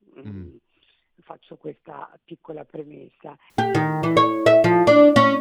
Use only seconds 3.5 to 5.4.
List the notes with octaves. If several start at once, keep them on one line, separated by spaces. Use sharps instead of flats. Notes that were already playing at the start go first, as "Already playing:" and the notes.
G4
D#3
E3
C#5
E5
F3
D4
C#4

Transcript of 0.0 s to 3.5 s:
Mm. faccio questa piccola premessa.